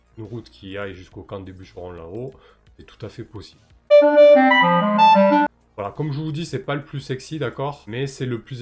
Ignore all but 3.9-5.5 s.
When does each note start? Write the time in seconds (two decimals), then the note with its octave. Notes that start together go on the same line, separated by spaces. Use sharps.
3.91 D5
4.02 D4
4.16 D5
4.36 C4
4.50 B5
4.63 F3
4.81 G#3
4.98 A5
5.15 G3
5.31 D4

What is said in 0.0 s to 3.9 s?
une route qui aille jusqu'au camp des bûcherons là-haut, c'est tout à fait possible.